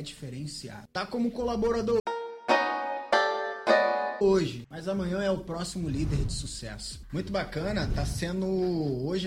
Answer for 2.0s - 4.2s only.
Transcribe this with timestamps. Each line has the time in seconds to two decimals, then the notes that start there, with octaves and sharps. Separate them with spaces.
2.07 A#4
2.48 B3 C#4 D#4 A#4 D#5
3.12 G4 A4 D5 F5
3.67 G#3 B3 C#4 D5 D#5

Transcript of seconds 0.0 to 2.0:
diferenciado. Tá como colaborador